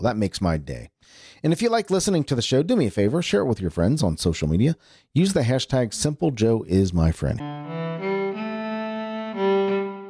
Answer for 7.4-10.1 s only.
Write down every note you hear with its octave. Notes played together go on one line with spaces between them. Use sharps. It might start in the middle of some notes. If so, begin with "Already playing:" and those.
Already playing: D3
E3
G3
A3
G3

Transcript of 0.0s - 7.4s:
That makes my day. And if you like listening to the show, do me a favor, share it with your friends on social media. Use the hashtag Simple Joe is my friend.